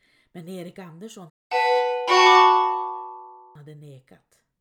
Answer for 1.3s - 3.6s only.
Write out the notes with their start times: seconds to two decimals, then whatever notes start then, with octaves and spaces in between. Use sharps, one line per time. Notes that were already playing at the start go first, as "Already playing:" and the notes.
1.51 B4 F#5 A5
2.07 F#4 G5 B5
2.17 A5 C#6
2.26 B5 D6
2.35 A5 C#6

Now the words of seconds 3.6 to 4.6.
hade nekat.